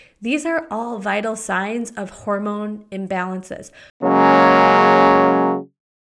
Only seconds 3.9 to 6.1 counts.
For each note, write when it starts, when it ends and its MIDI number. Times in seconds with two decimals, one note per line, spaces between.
4.04 5.58 49
4.04 5.58 54
4.04 5.58 56
4.04 5.58 58
4.04 5.58 61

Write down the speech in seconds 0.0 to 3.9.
these are all vital signs of hormone imbalances.